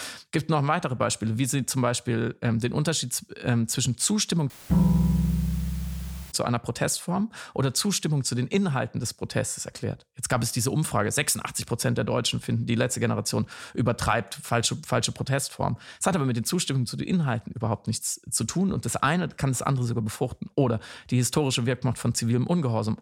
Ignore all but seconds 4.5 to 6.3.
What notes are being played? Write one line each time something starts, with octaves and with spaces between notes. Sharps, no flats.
C2 E3 F#3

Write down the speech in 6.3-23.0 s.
zu einer Protestform oder Zustimmung zu den Inhalten des Protestes erklärt. Jetzt gab es diese Umfrage. 86 Prozent der Deutschen finden, die letzte Generation übertreibt falsche, falsche Protestformen. Es hat aber mit den Zustimmungen zu den Inhalten überhaupt nichts zu tun. Und das eine kann das andere sogar befruchten. Oder die historische Wirkmacht von zivilem Ungehorsam.